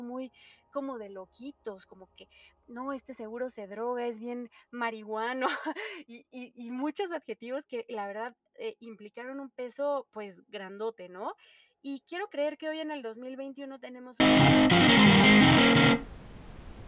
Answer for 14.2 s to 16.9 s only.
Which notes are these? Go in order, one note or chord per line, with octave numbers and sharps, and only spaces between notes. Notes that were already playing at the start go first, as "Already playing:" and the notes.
Already playing: C4 D#4
F2 C#3 F3
G2 F3 C#4 F4
C4 D#4
A#3 C#4
G#3 C4
G2 D#3 G3 A#3
G#3 C4
F2 C3 D#3 C4 D#4
A#3 C#4
C3 D#3 A#3 C#4